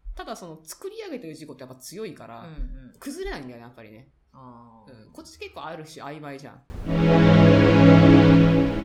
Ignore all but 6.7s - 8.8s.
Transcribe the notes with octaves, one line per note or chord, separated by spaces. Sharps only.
G#2 E3 C#4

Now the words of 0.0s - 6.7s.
ただその作り上げてる自己ってやっぱ強いから、うんうん。崩れないんだよね、やっぱりね。ああ、うん。こっち結構あるし曖昧じゃん。